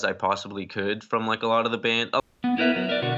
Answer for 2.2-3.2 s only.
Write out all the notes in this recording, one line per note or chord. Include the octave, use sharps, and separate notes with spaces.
B3
B3 E4 A#4 B4 E5
F#3
A#4 D5
B2 D3 F#4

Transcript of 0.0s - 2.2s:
I possibly could from like a lot of the band. A